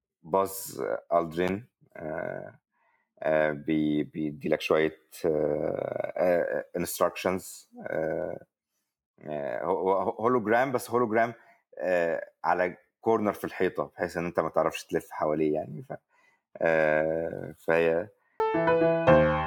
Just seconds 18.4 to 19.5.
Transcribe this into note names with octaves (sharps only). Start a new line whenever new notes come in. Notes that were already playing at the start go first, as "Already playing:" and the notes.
Already playing: A4
E3
B4
E3
D#2 C5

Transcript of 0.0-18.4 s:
باز ألدرين آه، بي- بيدي لك شوية instructions hologram بس هولوجرام على corner في الحيطة بحيث إن أنت ما تعرفش تلف حواليه يعني ف فهي